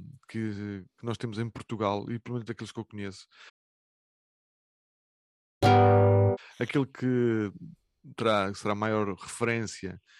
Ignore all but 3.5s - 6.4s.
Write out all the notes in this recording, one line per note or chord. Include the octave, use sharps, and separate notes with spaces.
G#2 G3 B3 A#4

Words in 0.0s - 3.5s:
que nós temos em Portugal e pelo menos daqueles que eu conheço,